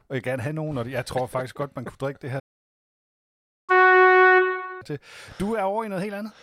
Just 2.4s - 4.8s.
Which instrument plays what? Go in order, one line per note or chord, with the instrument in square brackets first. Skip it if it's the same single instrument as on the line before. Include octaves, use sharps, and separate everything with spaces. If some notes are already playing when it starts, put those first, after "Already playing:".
[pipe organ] F#4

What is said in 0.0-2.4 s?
Og jeg gerne have nogen, og jeg tror faktisk godt, man kunne drikke det her